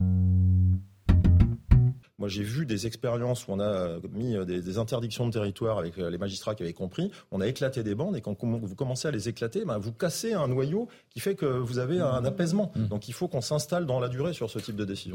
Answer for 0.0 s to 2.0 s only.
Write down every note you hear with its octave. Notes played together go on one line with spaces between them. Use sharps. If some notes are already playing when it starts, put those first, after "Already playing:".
Already playing: F#2
F2
F2
A#2
B2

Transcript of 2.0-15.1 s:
moi j'ai vu des expériences où on a euh, mis des, interdictions de territoire avec les magistrats qui avaient compris, on a éclaté des bandes et quand vous commencez à les éclater, ben, vous cassez un noyau qui fait que vous avez un apaisement. Mmh. Donc il faut qu'on s'installe dans la durée sur ce type de décision.